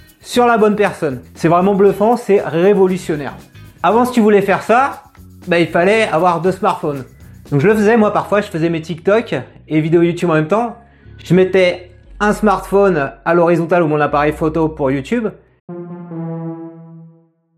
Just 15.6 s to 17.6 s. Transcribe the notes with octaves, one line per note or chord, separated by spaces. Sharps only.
F3
F3
E3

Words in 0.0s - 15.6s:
sur la bonne personne. C'est vraiment bluffant, c'est révolutionnaire. Avant, si tu voulais faire ça, bah, il fallait avoir deux smartphones. Donc je le faisais, moi parfois, je faisais mes TikTok et vidéos YouTube en même temps. Je mettais un smartphone à l'horizontale ou mon appareil photo pour YouTube